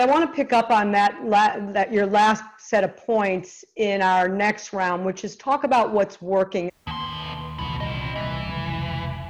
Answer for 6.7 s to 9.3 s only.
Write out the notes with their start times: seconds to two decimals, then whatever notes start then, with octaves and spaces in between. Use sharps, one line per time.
6.87 D#2 B2 C6
7.59 D#1 C2 B2 E3 B3
7.81 F4 D#5
8.16 C2 A#2 E3
8.45 F1 C#2 F#3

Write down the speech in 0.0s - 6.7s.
I want to pick up on that la- that your last set of points in our next round, which is talk about what's working.